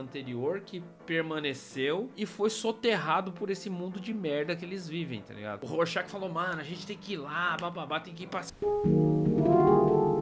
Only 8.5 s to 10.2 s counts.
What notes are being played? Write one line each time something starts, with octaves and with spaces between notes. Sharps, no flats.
G#4
D#3 F#3 A#3
D3 G3 A#3
E4
F4
F#4
G4
D3 G3 A#3 G#4
A4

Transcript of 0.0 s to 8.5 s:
anterior que permaneceu e foi soterrado por esse mundo de merda que eles vivem, tá ligado? O Rorschach falou, mano, a gente tem que ir lá, bababá, tem que ir pras